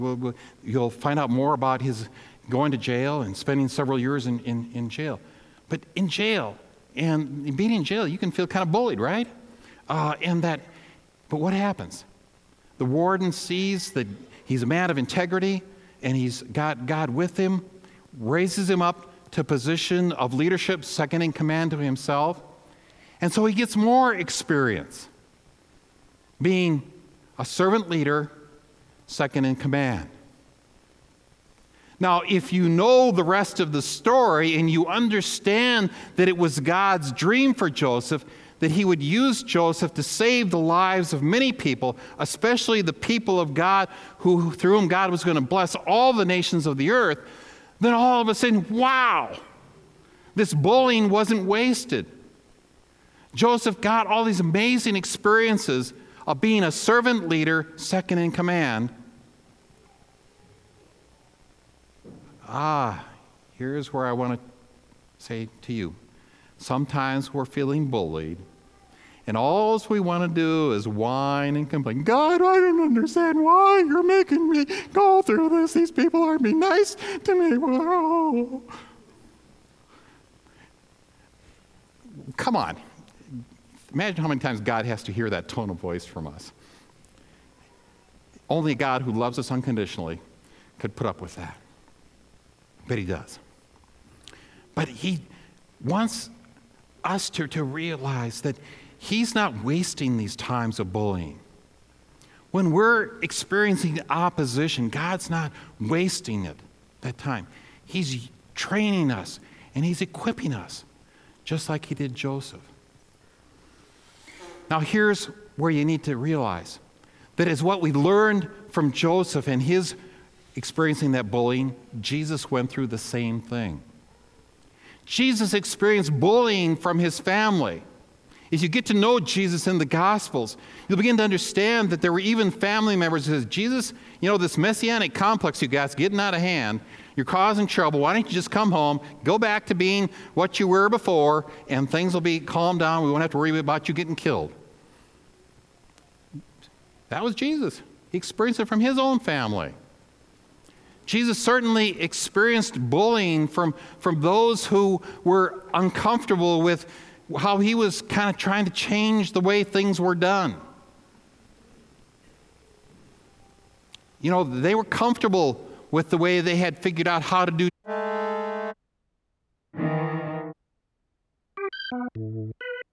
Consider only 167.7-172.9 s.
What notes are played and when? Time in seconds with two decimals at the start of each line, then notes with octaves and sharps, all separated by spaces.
167.87 G#3 A3
169.77 D#3 E3
171.57 G4
171.73 G6
171.91 B3
172.15 A2
172.61 B4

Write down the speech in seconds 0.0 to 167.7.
We'll, you'll find out more about his going to jail and spending several years in, in, in jail. But in jail, and being in jail, you can feel kind of bullied, right? Uh, and that, but what happens? The warden sees that he's a man of integrity and he's got God with him, raises him up to a position of leadership, second in command to himself. And so he gets more experience being a servant leader, second in command. Now, if you know the rest of the story and you understand that it was God's dream for Joseph, that he would use Joseph to save the lives of many people, especially the people of God who, through whom God was going to bless all the nations of the earth, then all of a sudden, wow, this bullying wasn't wasted. Joseph got all these amazing experiences of being a servant leader, second in command. Ah, here's where I want to say to you Sometimes we're feeling bullied. And all we want to do is whine and complain. God, I don't understand why you're making me go through this. These people aren't being nice to me. Whoa. Come on. Imagine how many times God has to hear that tone of voice from us. Only God who loves us unconditionally could put up with that. But He does. But He wants us to, to realize that He's not wasting these times of bullying. When we're experiencing opposition, God's not wasting it, that time. He's training us and He's equipping us just like he did Joseph. Now, here's where you need to realize that is what we learned from Joseph and his experiencing that bullying, Jesus went through the same thing. Jesus experienced bullying from his family. As you get to know Jesus in the Gospels, you'll begin to understand that there were even family members who said, Jesus, you know, this messianic complex you got's getting out of hand. You're causing trouble. Why don't you just come home, go back to being what you were before, and things will be calmed down. We won't have to worry about you getting killed. That was Jesus. He experienced it from his own family. Jesus certainly experienced bullying from, from those who were uncomfortable with how he was kind of trying to change the way things were done. You know, they were comfortable with the way they had figured out how to do